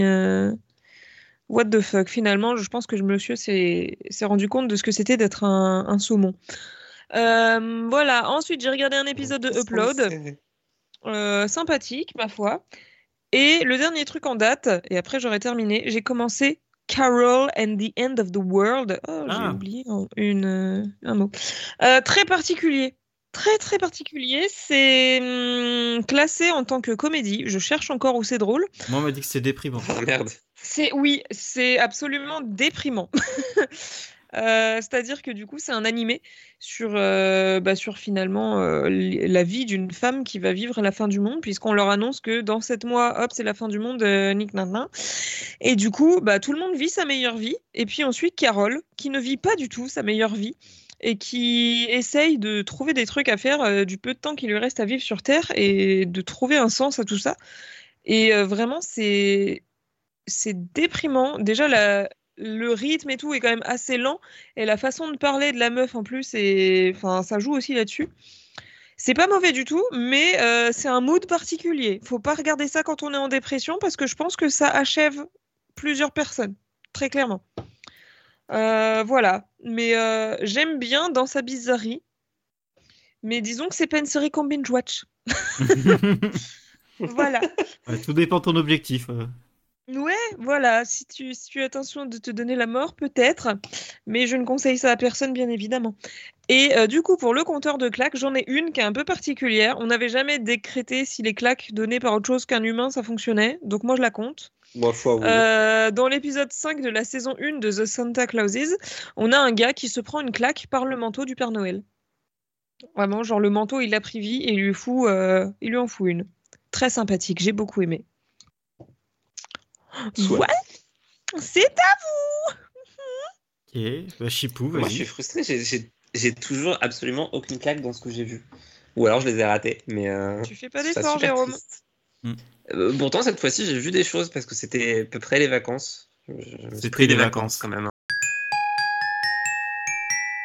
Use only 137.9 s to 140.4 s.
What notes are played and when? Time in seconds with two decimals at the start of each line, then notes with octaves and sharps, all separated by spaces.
138.10 G#6
138.22 D#7
138.52 G#5
138.78 G#6
139.01 A6
139.23 A#6
139.46 E7
139.87 D7
140.10 B6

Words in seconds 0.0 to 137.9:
euh, what the fuck? Finalement, je pense que je monsieur s'est s'est rendu compte de ce que c'était d'être un, un saumon. Euh, voilà. Ensuite, j'ai regardé un épisode de Upload. Euh, sympathique, ma foi. Et le dernier truc en date, et après j'aurai terminé, j'ai commencé Carol and the End of the World. Oh, j'ai Ah. oublié une, euh, un mot. Euh, très particulier. Très très particulier. C'est hum, classé en tant que comédie. Je cherche encore où c'est drôle. Moi, on m'a dit que c'était déprimant. Oh merde. C'est oui, c'est absolument déprimant. Euh, C'est-à-dire que du coup, c'est un animé sur, euh, bah, sur finalement euh, la vie d'une femme qui va vivre la fin du monde, puisqu'on leur annonce que dans sept mois, hop, c'est la fin du monde, nick. Et du coup, bah, tout le monde vit sa meilleure vie. Et puis ensuite, Carole, qui ne vit pas du tout sa meilleure vie et qui essaye de trouver des trucs à faire du peu de temps qui lui reste à vivre sur Terre et de trouver un sens à tout ça. Et vraiment, c'est c'est déprimant. Déjà, la, le rythme et tout est quand même assez lent. Et la façon de parler de la meuf en plus, et enfin, ça joue aussi là-dessus. C'est pas mauvais du tout, mais euh, c'est un mood particulier. Faut pas regarder ça quand on est en dépression parce que je pense que ça achève plusieurs personnes, très clairement. Euh, voilà. Mais euh, j'aime bien dans sa bizarrerie. Mais disons que c'est pas une série qu'on binge watch. voilà. Ouais, tout dépend de ton objectif. Ouais, voilà. Si tu, si tu as intention de te donner la mort, peut-être. Mais je ne conseille ça à personne, bien évidemment. Et euh, du coup, pour le compteur de claques, j'en ai une qui est un peu particulière. On n'avait jamais décrété si les claques données par autre chose qu'un humain, ça fonctionnait. Donc moi, je la compte. Moi, oui. Euh, dans l'épisode 5 de la saison 1 de The Santa Clauses, on a un gars qui se prend une claque par le manteau du Père Noël. Vraiment, genre le manteau, il l'a pris vie et il lui, fout, euh, il lui en fout une. Très sympathique, j'ai beaucoup aimé. Soit. Ouais, c'est à Ok, bah Chipou, Moi, je suis frustré. j'ai- J'ai j'ai toujours absolument aucune claque dans ce que j'ai vu. Ou alors, je les ai ratés. Mais euh, Tu fais pas je trouve ça d'effort, super Jérôme. Hmm. Euh, pourtant, cette fois-ci, j'ai vu des choses parce que c'était à peu près les vacances. C'était pris des vacances. quand même à